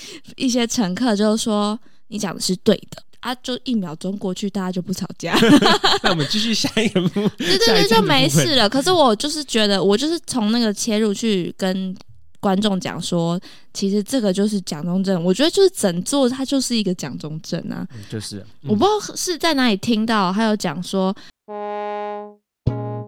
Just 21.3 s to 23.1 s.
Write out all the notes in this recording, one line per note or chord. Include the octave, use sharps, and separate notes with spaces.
G#3
A#2 G#3 C#4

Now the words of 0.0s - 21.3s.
一些乘客就说你讲的是对的。啊！就一秒钟过去，大家就不吵架。那我们继续下一个部。对对对，就没事了。可是我就是觉得，我就是从那个切入去跟观众讲说，其实这个就是蒋中正。我觉得就是整座它就是一个蒋中正啊。就是，我不知道是在哪里听到，还有讲说